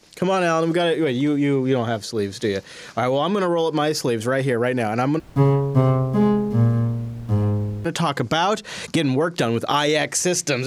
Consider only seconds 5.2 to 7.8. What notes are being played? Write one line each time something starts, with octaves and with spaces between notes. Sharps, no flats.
C#3
C3
G#3
A#2
G#2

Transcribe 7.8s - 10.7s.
to talk about getting work done with IX Systems.